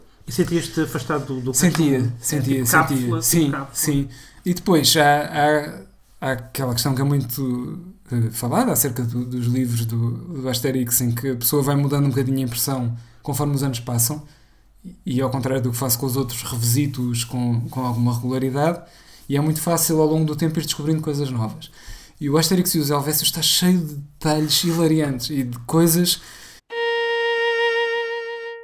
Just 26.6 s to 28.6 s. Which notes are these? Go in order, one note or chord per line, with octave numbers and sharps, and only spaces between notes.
A#4